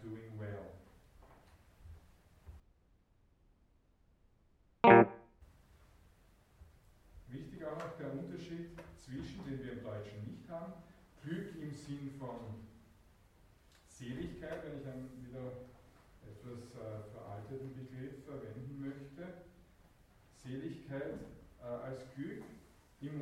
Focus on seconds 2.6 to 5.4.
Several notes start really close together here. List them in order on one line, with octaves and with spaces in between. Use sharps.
A#3 G3 A#2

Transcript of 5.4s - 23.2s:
Wichtig auch noch der Unterschied zwischen, den wir im Deutschen nicht haben, Glück im Sinn von Seligkeit, wenn ich dann wieder etwas äh, veralteten Begriff verwenden möchte. Seligkeit äh, als Glück im